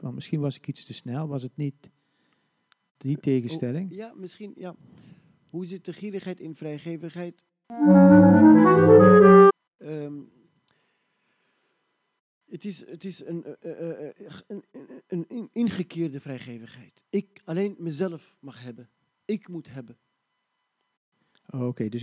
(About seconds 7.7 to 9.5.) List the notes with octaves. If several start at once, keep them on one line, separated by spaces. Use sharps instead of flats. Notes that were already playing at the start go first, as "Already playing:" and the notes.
Already playing: A#3
D4
F#3
C#4
G#2 D4
C#4
A3 D4
D#4
E3 E4
F#4
G#2 G4
A4
F#3 G#4
F#3 G4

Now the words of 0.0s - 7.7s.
Want misschien was ik iets te snel. Was het niet die tegenstelling? Oh, ja, misschien. Ja. Hoe zit de gierigheid in vrijgevigheid?